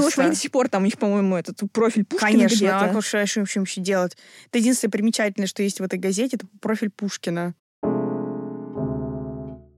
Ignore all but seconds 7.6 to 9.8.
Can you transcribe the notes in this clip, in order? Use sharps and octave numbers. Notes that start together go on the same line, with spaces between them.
C3 F3 G#3 A3 D4
D2 C3 G#3